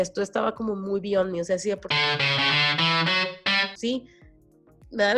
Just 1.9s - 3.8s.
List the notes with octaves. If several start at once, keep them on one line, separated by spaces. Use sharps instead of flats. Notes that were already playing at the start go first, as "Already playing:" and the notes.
D3
C#3
C#3
D3
E3
F#3
G3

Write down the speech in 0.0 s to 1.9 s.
esto estaba como muy beyond me, o sea, sí, de por